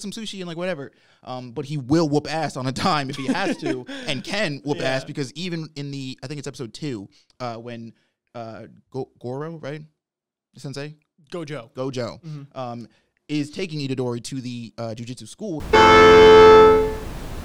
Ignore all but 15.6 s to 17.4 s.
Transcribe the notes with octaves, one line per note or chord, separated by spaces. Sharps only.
F2 A2 A4